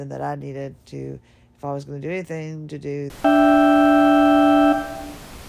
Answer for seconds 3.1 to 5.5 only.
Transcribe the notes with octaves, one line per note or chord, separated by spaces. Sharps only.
D4 E5 G5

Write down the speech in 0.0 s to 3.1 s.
and that I needed to, if I was going to do anything, to do